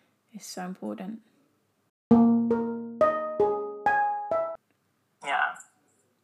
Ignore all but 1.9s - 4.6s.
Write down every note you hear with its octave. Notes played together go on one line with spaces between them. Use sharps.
A#3
A#4
D#5
G#4
G#5
E5